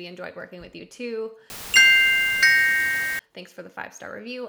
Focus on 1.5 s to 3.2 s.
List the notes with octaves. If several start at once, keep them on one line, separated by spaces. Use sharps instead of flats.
G6 C7 F7
G6 A#6 C#7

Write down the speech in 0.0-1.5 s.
We enjoyed working with you too.